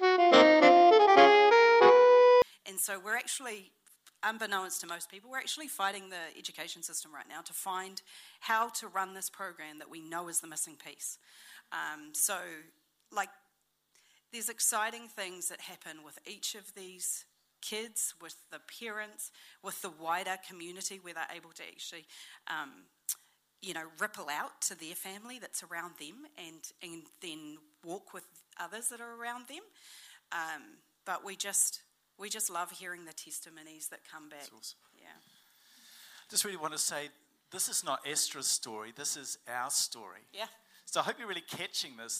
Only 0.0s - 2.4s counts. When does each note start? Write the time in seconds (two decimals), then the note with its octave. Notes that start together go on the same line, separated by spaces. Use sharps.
0.02 F#4
0.18 F4
0.33 A#3 C4 D#4
0.61 C4 D4 F4
0.91 A4
0.99 G#4
1.08 G4
1.16 C#4 F4 G#4
1.51 A#4
1.81 F#4 G#4 B4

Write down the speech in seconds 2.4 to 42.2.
And so we're actually unbeknownst to most people, we're actually fighting the education system right now to find how to run this program that we know is the missing piece. Um, so, like, there's exciting things that happen with each of these kids, with the parents, with the wider community where they're able to actually um, you know, ripple out to their family that's around them and, and then walk with others that are around them. Um, but we just we just love hearing the testimonies that come back. Awesome. Yeah. Just really want to say this is not Esther's story, this is our story. Yeah. So I hope you're really catching this.